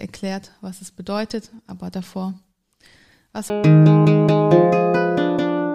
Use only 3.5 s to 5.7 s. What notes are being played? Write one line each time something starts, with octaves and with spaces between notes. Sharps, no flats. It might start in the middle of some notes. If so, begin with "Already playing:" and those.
Already playing: G#3
D#3
G#3
G#3
G#3
F3
G#4
B4
D4
D4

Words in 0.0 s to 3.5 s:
erklärt, was es bedeutet. Aber davor, was